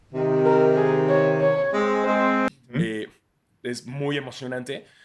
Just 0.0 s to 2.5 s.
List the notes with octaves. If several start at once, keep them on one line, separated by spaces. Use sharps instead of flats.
C3 D#3
A#4
G#4
C#5
C#5
G#3 C4
G#3 C4 C5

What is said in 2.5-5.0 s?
Eh, es muy emocionante.